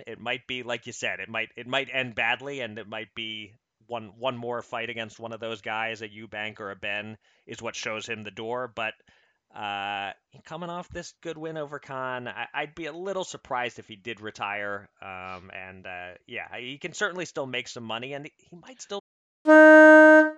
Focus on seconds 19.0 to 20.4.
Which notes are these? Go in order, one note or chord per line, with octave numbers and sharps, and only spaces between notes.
D#4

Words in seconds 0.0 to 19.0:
It might be like you said, it might it might end badly, and it might be one one more fight against one of those guys, a Eubank or a Benn, is what shows him the door. But Uh, coming off this good win over Khan, I, would be a little surprised if he did retire. Um, and uh, yeah, he can certainly still make some money, and he might still